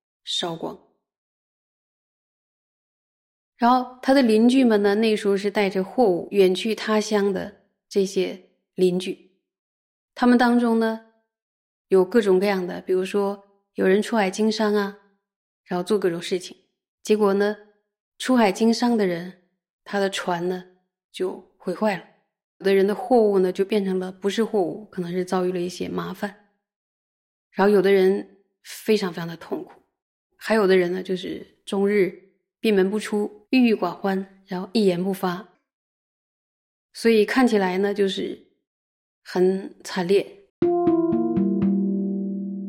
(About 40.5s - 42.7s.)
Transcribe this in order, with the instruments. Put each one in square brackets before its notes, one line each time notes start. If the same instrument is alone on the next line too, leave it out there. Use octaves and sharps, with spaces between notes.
[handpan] F4
E4
A#3
G3
G3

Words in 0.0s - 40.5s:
烧光。然后他的邻居们呢，那时候是带着货物远去他乡的这些邻居，他们当中呢有各种各样的，比如说有人出海经商啊，然后做各种事情，结果呢，出海经商的人他的船呢就毁坏了，有的人的货物呢就变成了不是货物，可能是遭遇了一些麻烦，然后有的人非常非常的痛苦，还有的人呢就是终日。闭门不出，郁郁寡欢，然后一言不发，所以看起来呢，就是很惨烈。